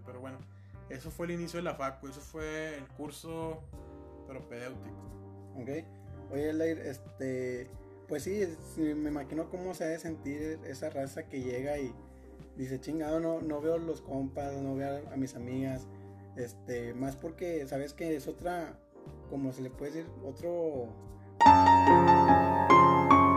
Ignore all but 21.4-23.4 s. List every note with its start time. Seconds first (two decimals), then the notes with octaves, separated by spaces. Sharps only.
21.41 A#5
21.46 F#2 A5
21.66 A#5
21.87 C#3 F3 A#5
22.08 A5
22.28 F#2 G#5
22.70 C#3 F3 C6
23.11 F#2 C#6